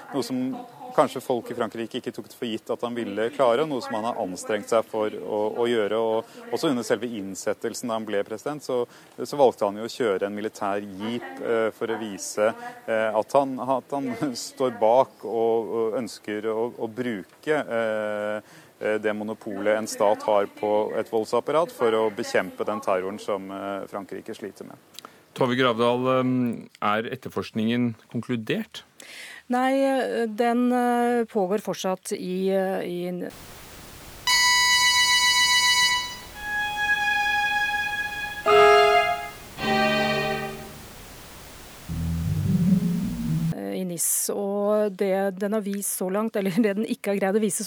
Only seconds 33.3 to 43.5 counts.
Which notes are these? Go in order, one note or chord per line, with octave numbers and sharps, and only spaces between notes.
B5 C#7
G#5
G#4 E5 F5 G#5 D#6 E6
D2 G4 D#5
E1 E2
G2 D3 D#3
D3 E3 F3 G3
F3 G3 G#3 A#3
A1 A#3
D#3 E3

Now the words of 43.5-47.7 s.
i NIS. Og det den har vist så langt, eller det den ikke har greid å vise